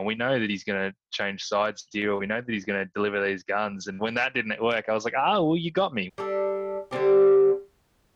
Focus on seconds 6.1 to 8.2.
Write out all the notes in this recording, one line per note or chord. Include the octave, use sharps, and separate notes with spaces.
G3 D4 A4
D3 G3 C4 G4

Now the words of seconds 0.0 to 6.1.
we know that he's going to change sides here, or we know that he's going to deliver these guns. And when that didn't work, I was like, oh, well, you got me.